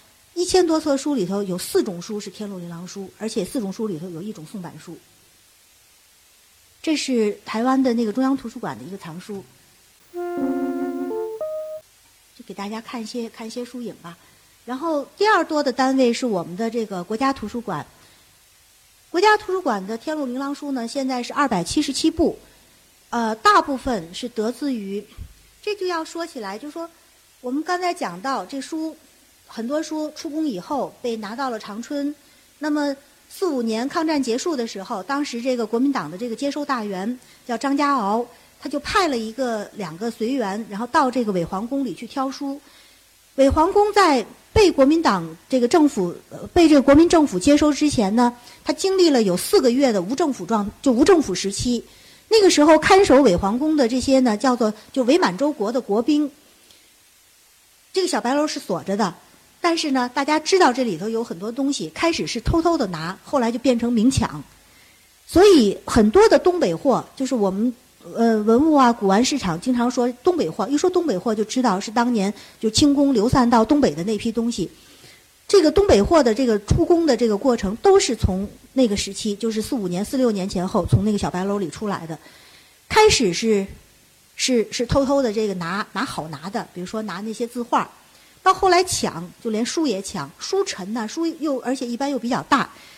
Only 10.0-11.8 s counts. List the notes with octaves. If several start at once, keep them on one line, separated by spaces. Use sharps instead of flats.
F4
C4 C#4
A4
D#5